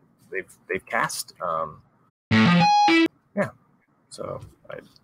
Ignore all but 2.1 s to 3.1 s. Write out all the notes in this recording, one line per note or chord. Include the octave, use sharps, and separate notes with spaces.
A2
F3
G#5
E4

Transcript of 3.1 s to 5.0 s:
yeah. So I